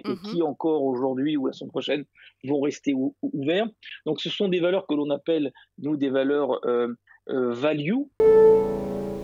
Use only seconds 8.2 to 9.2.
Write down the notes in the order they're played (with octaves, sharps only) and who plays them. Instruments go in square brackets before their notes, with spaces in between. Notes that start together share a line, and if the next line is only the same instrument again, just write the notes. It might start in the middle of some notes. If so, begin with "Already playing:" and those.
Already playing: [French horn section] E2 C#3 G3 A4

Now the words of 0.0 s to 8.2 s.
mhm. qui encore aujourd'hui ou la semaine prochaine vont rester ouverts. Donc, ce sont des valeurs que l'on appelle, nous, des valeurs euh, euh, value,